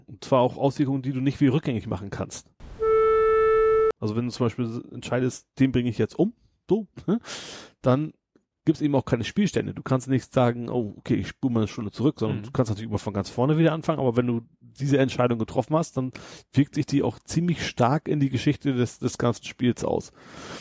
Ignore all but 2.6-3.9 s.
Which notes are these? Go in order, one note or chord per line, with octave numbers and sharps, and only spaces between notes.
A4